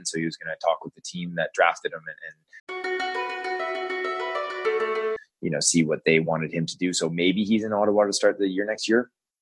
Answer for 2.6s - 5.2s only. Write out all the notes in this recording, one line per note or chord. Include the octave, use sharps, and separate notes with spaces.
F#4
F#4
F#4
B4
F#4
F#4
E5
F#4
F#4
E5
B4
D5
F#4
A3
A3
A3